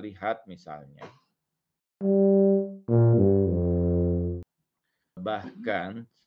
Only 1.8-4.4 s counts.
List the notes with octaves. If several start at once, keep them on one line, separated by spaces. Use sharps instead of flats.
G3
A#2
G2
F2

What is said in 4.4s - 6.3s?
bahkan